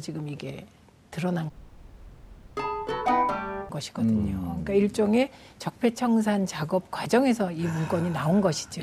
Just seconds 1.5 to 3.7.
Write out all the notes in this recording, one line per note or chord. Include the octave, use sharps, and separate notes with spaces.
G#4 A5
F#3 A4 B4
B3 D#4 E4 B4 F#5 G5
G3 A3 G4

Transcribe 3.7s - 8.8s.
것이거든요. 음. 그러니까 일종의 적폐청산 작업 과정에서 이 문건이 나온 것이죠.